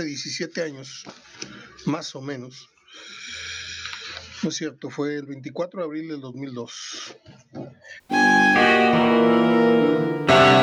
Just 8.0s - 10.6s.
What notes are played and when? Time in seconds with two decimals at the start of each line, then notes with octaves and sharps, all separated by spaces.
8.10 G1 G5 G#5
8.56 A#2 F#4 G4 D#5
8.93 E3 A#4
9.81 D3
10.29 C3 G3 C#4 C#5 E5 F#5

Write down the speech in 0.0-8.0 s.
17 años, más o menos, no es cierto, fue el 24 de abril del 2002.